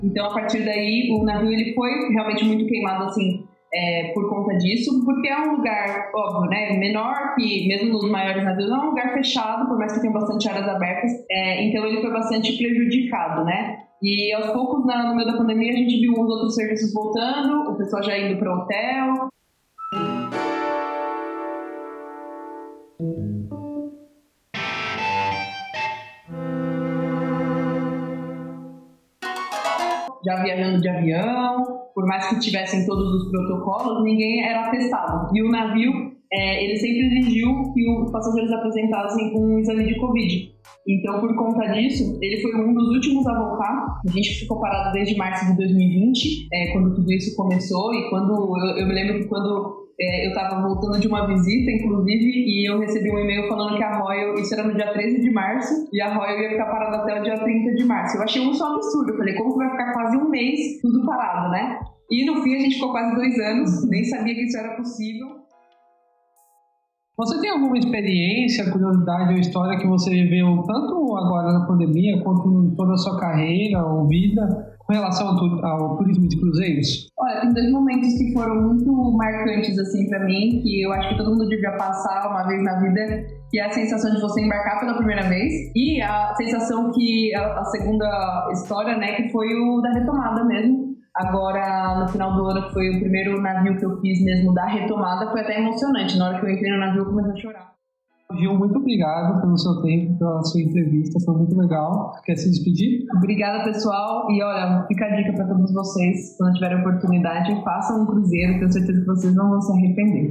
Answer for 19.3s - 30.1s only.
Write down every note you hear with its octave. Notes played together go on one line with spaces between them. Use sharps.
E6
E3 G3 G#4 F7
B2
D4 E4 F#4 A4 A#4 D5
E3
G#2
D4
A3 G4
G2 A5
G5
D#5 A5
E3 C4
F#4 C6
C#6
C5 D5 D#5 G#5
E5 F#5 B5 C#6
F4 G#5 B5
G#5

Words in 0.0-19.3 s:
Então, a partir daí, o navio ele foi realmente muito queimado, assim, é, por conta disso, porque é um lugar, óbvio, né, menor que mesmo nos maiores navios, é um lugar fechado, por mais que tenha bastante áreas abertas, é, então ele foi bastante prejudicado, né? E aos poucos, na, no meio da pandemia, a gente viu os outros serviços voltando, o pessoal já indo para hotel,